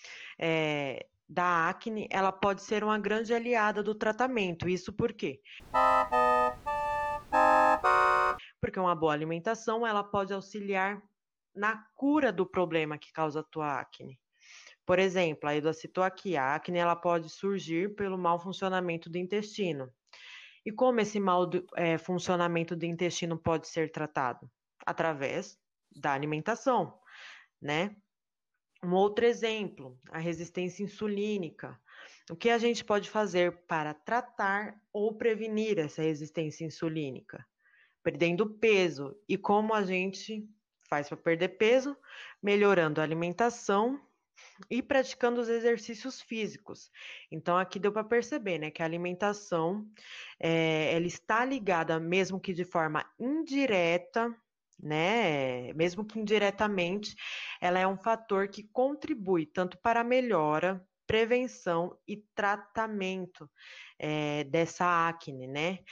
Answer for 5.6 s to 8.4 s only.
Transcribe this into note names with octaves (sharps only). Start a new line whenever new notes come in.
C4 D#5 E5 A5 B5
B3 D#5 A5
D5 A5
C4 D#4 G#5 A5
F#4 A#4 C5 D5 F#5 D#6